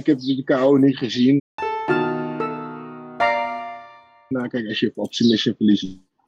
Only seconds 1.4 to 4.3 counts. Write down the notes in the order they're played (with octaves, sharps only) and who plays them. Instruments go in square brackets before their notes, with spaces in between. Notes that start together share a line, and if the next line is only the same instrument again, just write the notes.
[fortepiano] A4 A5
[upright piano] B2 F4 F#4 [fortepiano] D#3 F6 [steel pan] A5
[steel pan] A4 E6
[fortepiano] D5 [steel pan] F5 A#5 D6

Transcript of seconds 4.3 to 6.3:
Nou, kijk, als je op submission verliest,